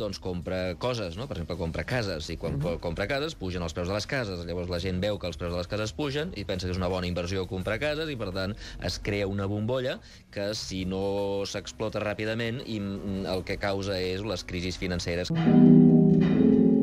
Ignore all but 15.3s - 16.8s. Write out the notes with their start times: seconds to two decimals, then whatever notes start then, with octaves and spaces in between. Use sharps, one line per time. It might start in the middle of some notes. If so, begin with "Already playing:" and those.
Already playing: E3
15.45 G3 B3 D#4
15.67 E3
15.89 G3 B3 D#4
16.10 F#3
16.31 A3 C4 E4 G#4
16.53 F#3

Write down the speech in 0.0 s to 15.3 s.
doncs compra coses, no? Per exemple, compra cases, i quan uh -huh. compra cases pugen els preus de les cases. Llavors la gent veu que els preus de les cases pugen i pensa que és una bona inversió comprar cases i, per tant, es crea una bombolla que, si no s'explota ràpidament, i, mm, el que causa és les crisis financeres